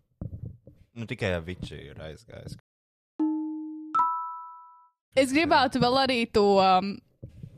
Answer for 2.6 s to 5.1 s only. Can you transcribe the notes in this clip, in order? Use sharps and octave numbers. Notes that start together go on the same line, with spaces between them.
D#4
B5 E6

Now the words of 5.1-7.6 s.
Es gribētu vēl arī to um,